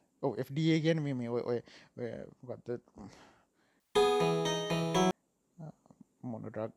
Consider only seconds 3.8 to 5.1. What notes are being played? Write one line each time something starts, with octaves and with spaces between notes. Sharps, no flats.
B3 G#4
E3
D#4
E3
F#3 E4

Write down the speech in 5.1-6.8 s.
මොනටක්